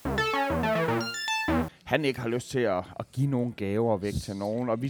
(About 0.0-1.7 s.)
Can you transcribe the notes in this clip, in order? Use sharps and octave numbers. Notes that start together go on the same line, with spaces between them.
C#2
A4
C#4
E2
A3
E3
A#2
F6
A6
A5
E2